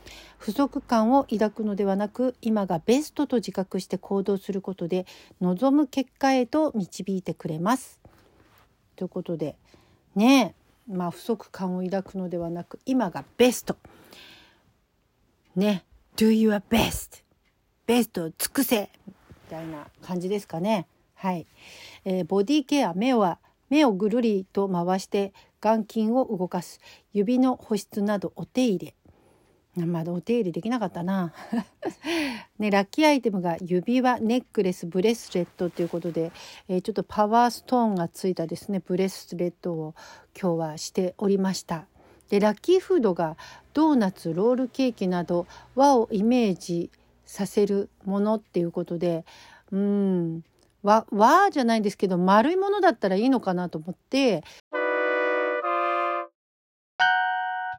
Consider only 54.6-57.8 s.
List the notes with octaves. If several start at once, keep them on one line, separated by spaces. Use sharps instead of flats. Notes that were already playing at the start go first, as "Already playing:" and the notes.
D#4 E4 F#4 B4 D5
F4 C5 D5 D#6
F#5 A#5 F#6 G6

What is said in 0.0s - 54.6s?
不足感を抱くのではなく今がベストと自覚して行動することで望む結果へと導いてくれます。ということでねえ。まあ、不足感を抱くのではなく今がベスト。ね。Do your best. ベストを尽くせ。みたいな感じですかね。はい、えー、ボディケア目は目をぐるりと回して眼筋を動かす、指の保湿などお手入れ。まだお手入れできなかったな。ね、ラッキーアイテムが指輪、ネックレス、ブレスレットということで、えー、ちょっとパワーストーンがついたですね、ブレスレットを今日はしておりました。で、ラッキーフードがドーナツ、ロールケーキなど和をイメージさせるものっていうことで、うん、和、和じゃないんですけど、丸いものだったらいいのかなと思って、